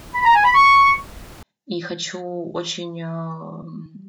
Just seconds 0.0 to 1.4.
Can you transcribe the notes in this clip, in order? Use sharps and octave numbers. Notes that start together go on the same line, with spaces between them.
B5
A#5
G#5
B5
C#6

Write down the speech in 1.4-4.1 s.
и хочу очень э,